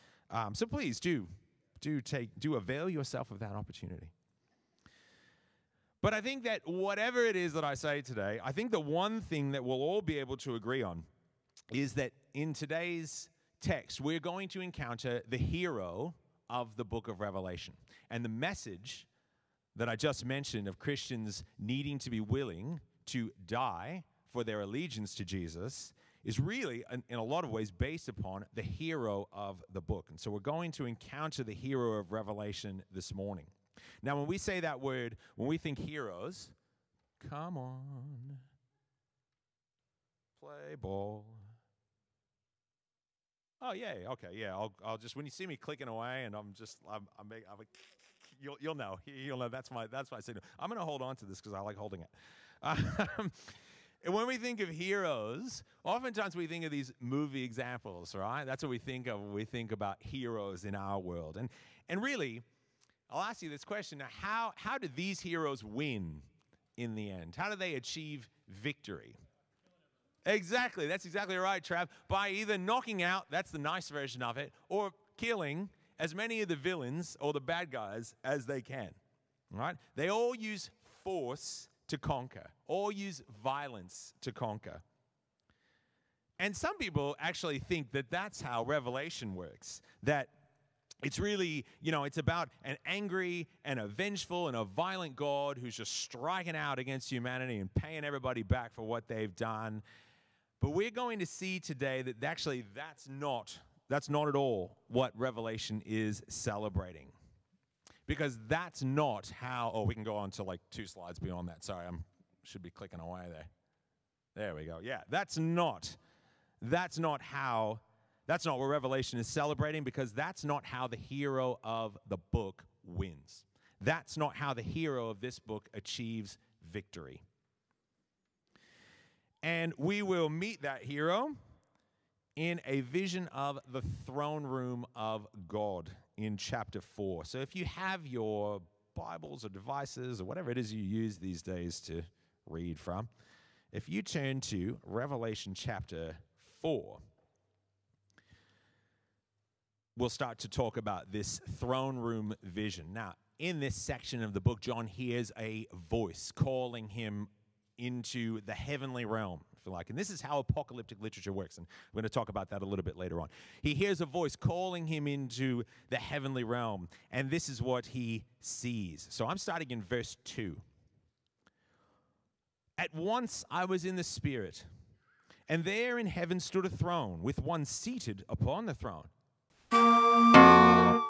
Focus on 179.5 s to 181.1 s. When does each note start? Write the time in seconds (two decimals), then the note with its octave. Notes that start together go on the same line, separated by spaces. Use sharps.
179.72 A#3 D6
180.34 F2 F#4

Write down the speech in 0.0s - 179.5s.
Um, so please do, do take, do avail yourself of that opportunity. But I think that whatever it is that I say today, I think the one thing that we'll all be able to agree on is that in today's text, we're going to encounter the hero of the book of Revelation. And the message that I just mentioned of Christians needing to be willing to die for their allegiance to Jesus is really, in a lot of ways, based upon the hero of the book. And so we're going to encounter the hero of Revelation this morning. Now, when we say that word, when we think heroes, come on, play ball. Oh yeah, okay, yeah. I'll, I'll just when you see me clicking away, and I'm just, I'm, I'm, I'm like, you'll, you'll know, you'll know. That's my, that's my signal. I'm gonna hold on to this because I like holding it. Um, and when we think of heroes, oftentimes we think of these movie examples, right? That's what we think of when we think about heroes in our world. And, and really, I'll ask you this question how, how do these heroes win in the end? How do they achieve victory? Exactly. That's exactly right, Trav. By either knocking out, that's the nice version of it, or killing as many of the villains or the bad guys as they can. Right? They all use force to conquer, or use violence to conquer. And some people actually think that that's how Revelation works. That it's really, you know, it's about an angry and a vengeful and a violent God who's just striking out against humanity and paying everybody back for what they've done. But we're going to see today that actually that's not that's not at all what Revelation is celebrating because that's not how. Oh, we can go on to like two slides beyond that. Sorry, I'm should be clicking away there. There we go. Yeah, that's not that's not how that's not what Revelation is celebrating because that's not how the hero of the book wins. That's not how the hero of this book achieves victory. And we will meet that hero in a vision of the throne room of God in chapter 4. So if you have your Bibles or devices or whatever it is you use these days to read from, if you turn to Revelation chapter 4, we'll start to talk about this throne room vision. Now, in this section of the book, John hears a voice calling him into the heavenly realm, like. And this is how apocalyptic literature works. And we're going to talk about that a little bit later on. He hears a voice calling him into the heavenly realm, and this is what he sees. So I'm starting in verse 2. At once I was in the Spirit, and there in heaven stood a throne with one seated upon the throne.